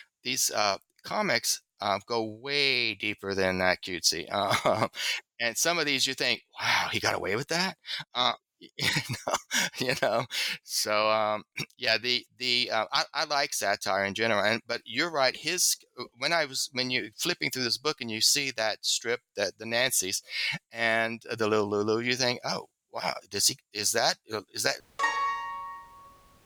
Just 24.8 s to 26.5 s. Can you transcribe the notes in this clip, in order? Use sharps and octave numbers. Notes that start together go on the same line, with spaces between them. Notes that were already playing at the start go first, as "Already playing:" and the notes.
C#5 A#5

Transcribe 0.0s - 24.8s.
these uh, comics uh, go way deeper than that cutesy. Uh, and some of these you think, wow, he got away with that. Uh, you, know, you know, so um, yeah, the the uh, I, I, like satire in general, and but you're right. His uh, when I was when you flipping through this book and you see that strip that the Nancy's and the little Lulu, you think, oh wow, does he is that uh, is that